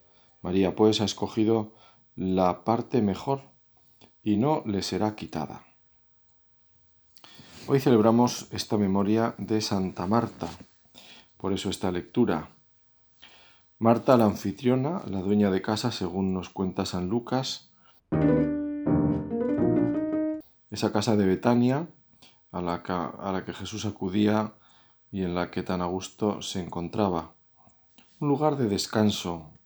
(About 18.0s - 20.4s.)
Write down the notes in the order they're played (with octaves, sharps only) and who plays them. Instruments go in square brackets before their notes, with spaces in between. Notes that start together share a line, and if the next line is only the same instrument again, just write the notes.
[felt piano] D#2 D#3 D#4
D4
B3
D4
F1 D#2 D3
A#3
B3
D4
B1 A#2 F3 D#4
D4
D#4
D#4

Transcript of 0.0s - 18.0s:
María pues ha escogido la parte mejor y no le será quitada. Hoy celebramos esta memoria de Santa Marta, por eso esta lectura. Marta, la anfitriona, la dueña de casa, según nos cuenta San Lucas,